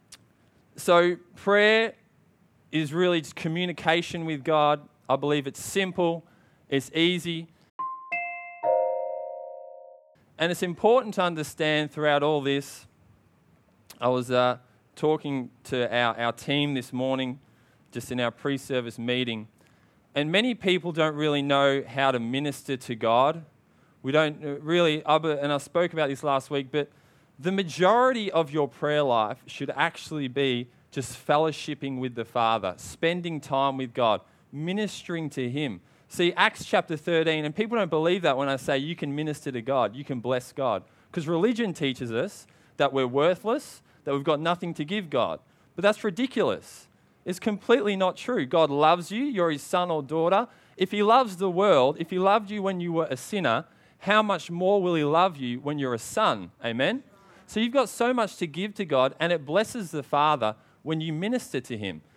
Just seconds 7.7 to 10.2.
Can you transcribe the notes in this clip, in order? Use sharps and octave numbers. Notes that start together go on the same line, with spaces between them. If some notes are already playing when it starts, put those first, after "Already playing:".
C6
F5 C7 E7
C5 C#5 D#5 F5 A#5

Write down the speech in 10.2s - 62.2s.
and it's important to understand throughout all this. I was uh, talking to our, our team this morning, just in our pre service meeting and many people don't really know how to minister to God. We don't uh, really, and I spoke about this last week, but the majority of your prayer life should actually be just fellowshipping with the Father, spending time with God, ministering to Him. See, Acts chapter 13, and people don't believe that when I say you can minister to God, you can bless God. Because religion teaches us that we're worthless, that we've got nothing to give God. But that's ridiculous is completely not true. God loves you, you're his son or daughter. If he loves the world, if he loved you when you were a sinner, how much more will he love you when you're a son? Amen? So you've got so much to give to God, and it blesses the Father when you minister to him.